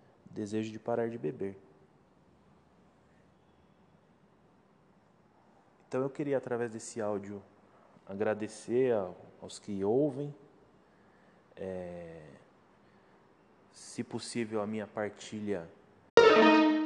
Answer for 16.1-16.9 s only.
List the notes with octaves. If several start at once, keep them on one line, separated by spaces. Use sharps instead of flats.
A#4
A4
D#4
A3
D#4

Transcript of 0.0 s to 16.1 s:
desejo de parar de beber. Então eu queria, através desse áudio, agradecer aos que ouvem, é, se possível, a minha partilha